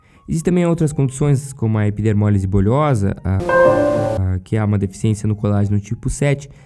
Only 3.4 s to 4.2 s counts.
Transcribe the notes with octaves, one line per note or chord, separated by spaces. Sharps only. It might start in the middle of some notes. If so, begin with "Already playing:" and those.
Already playing: F3
C5
A2 D4
A2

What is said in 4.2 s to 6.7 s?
que é uma deficiência no colágeno tipo 7,